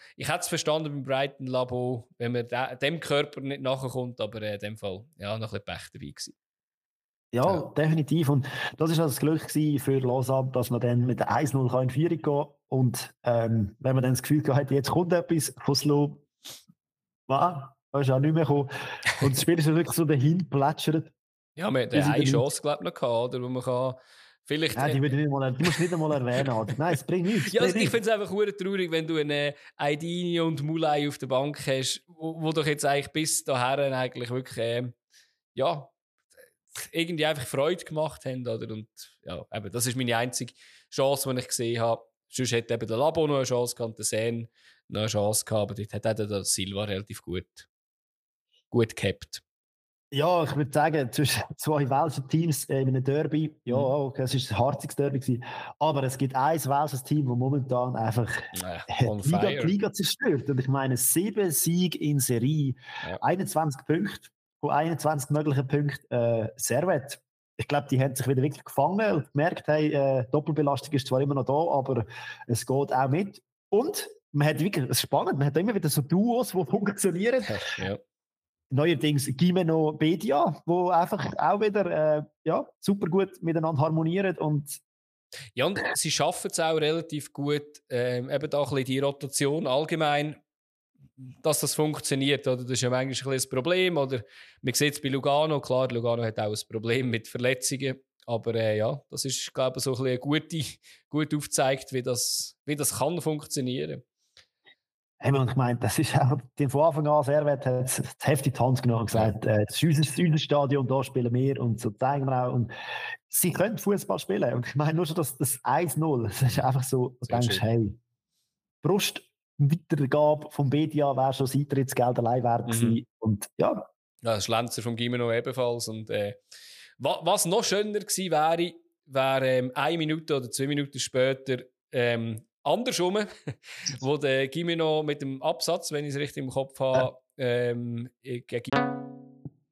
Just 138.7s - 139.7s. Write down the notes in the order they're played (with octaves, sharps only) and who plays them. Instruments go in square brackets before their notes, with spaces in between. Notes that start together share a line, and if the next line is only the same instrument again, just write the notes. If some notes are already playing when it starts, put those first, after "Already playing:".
[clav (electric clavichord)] C#3 B3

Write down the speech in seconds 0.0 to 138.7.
Ich hätte es verstanden beim Brighton Labo, wenn man de dem Körper nicht nachkommt, aber äh, in dem Fall, ja, noch ein bisschen Pech dabei gewesen. Ja, ja, definitiv. Und das ist das Glück für Lausanne, dass man dann mit der 1-0 in Führung gehen Und ähm, wenn man dann das Gefühl hat, jetzt kommt etwas, Koslo, wow, da ist auch nicht mehr gekommen. Und das Spiel ist wirklich so dahin plätschert. Ja, man hat eine Chance, glaube ich, noch gehabt, oder, wo man kann Vielleicht, ja, die, würde nicht mal, die musst du nicht einmal erwähnen. Oder? Nein, es bringt nichts. ja, also ich finde es einfach traurig, wenn du eine Aidini und Mulai auf der Bank hast, wo, wo doch jetzt eigentlich bis dahin eigentlich wirklich, äh, ja, irgendwie einfach Freude gemacht haben, oder? Und, ja, eben, das ist meine einzige Chance, die ich gesehen habe. Sonst hätte eben der Labo noch eine Chance gehabt, der Sen noch eine Chance gehabt, aber dort hat auch der Silva relativ gut, gut gehabt. Ja, ich würde sagen, zwischen zwei welschen Teams äh, in einem Derby, ja, mhm. okay, es war ein harziges Derby gewesen, aber es gibt ein welsches Team, das momentan einfach äh, die Liga, die Liga zerstört. Und ich meine, sieben Siege in Serie, ja. 21 Punkte, von 21 möglichen Punkten, äh, Servet. Ich glaube, die haben sich wieder wirklich gefangen und gemerkt, hey, äh, Doppelbelastung ist zwar immer noch da, aber es geht auch mit. Und man hat wirklich, es ist spannend, man hat immer wieder so Duos, die funktionieren. Ja neuerdings Gimeno Bedia, wo einfach auch wieder äh, ja, super gut miteinander harmonieren und ja, und sie schaffen es auch relativ gut, ähm, eben da ein bisschen die Rotation allgemein, dass das funktioniert, oder? Das ist ja manchmal ein das Problem, oder? Man sieht es bei Lugano, klar, Lugano hat auch ein Problem mit Verletzungen, aber äh, ja, das ist, glaube ich, so ein bisschen gute, gut aufgezeigt, wie das, wie das kann funktionieren. Eben, und ich meine, das ist auch, von Anfang an sehr wert, hat das heftig die Hand genommen und gesagt, äh, das ist unser, Stadion, da spielen wir und so zeigen wir auch. Und sie können Fußball spielen. Und ich meine, nur schon das, das 1-0, das ist einfach so, du denkst, hey, Brust, Weitergabe vom BDA wäre schon das Eintrittsgeld allein wert gewesen. Mhm. Und ja. Ja, das Schlenzer vom Gimeno ebenfalls. Und, äh, was noch schöner gewesen wäre, wäre ähm, eine Minute oder zwei Minuten später ähm, andersrum, wo der Gimeno mit dem Absatz, wenn ich es richtig im Kopf habe, ähm, gegen